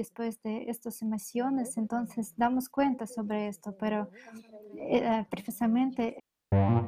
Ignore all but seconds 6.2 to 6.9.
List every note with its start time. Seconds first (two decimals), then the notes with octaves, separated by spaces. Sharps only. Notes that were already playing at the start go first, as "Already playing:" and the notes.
6.52 G2
6.69 A#2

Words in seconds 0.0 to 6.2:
después de estas emociones, entonces damos cuenta sobre esto. Pero eh, precisamente